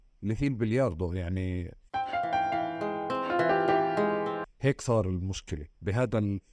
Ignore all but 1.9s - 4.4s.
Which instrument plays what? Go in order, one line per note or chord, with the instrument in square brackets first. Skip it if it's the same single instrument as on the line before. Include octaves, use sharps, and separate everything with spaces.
[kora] C4 [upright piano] G5
[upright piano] F5
[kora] E3
[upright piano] G5
[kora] E3 [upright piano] F5
[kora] G#3
C4
[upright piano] F4
[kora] E3
[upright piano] G4
[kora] E3 [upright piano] G4
[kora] G#3
C4